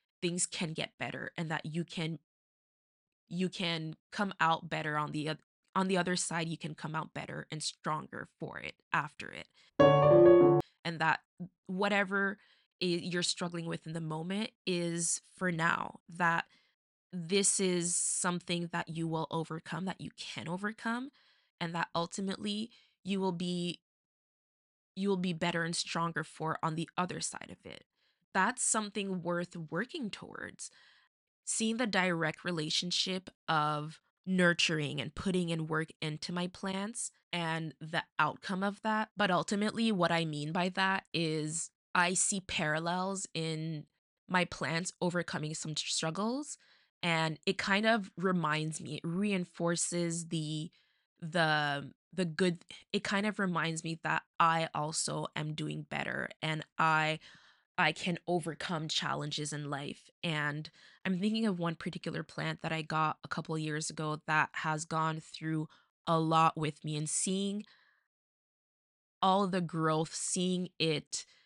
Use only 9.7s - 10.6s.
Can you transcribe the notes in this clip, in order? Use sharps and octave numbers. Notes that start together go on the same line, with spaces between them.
D3 C#5
D5
F3
C#5
D3